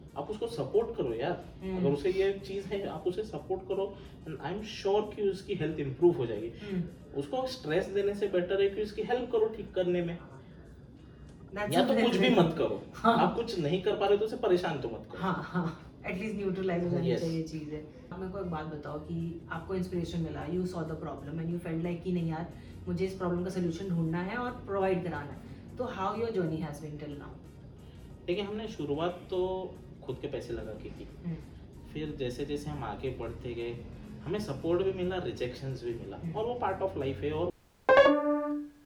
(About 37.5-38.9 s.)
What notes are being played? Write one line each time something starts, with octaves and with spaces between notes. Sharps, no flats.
C5
C#5
D4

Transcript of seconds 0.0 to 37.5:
आप उसको सपोर्ट करो यार। हम्म। अगर उसे ये चीज़ है आप उसे सपोर्ट करो एंड आई एम श्योर कि उसकी हेल्थ इंप्रूव हो जाएगी। हम्म, उसको स्ट्रेस देने से बेटर है कि उसकी हेल्प करो ठीक करने में। या तो कुछ भी मत करो। हाँ। आप कुछ नहीं कर पा रहे तो उसे परेशान तो मत करो। हाँ हाँ। एटलीस्ट न्यूट्रलाइज हो जानी Yes. चाहिए चीज़ें। आप मेरे को एक बात बताओ कि आपको इंस्पिरेशन मिला you saw the problem and you felt like कि नहीं यार मुझे इस प्रॉब्लम का सोल्यूशन ढूंढना है और प्रोवाइड कराना है। तो how your journey has been till now देखिए हमने शुरुआत तो खुद के पैसे लगा के की। हम्म, फिर जैसे जैसे हम आगे बढ़ते गए हमें सपोर्ट भी मिला रिजेक्शंस भी मिला। हम्म। और वो पार्ट ऑफ़ लाइफ है और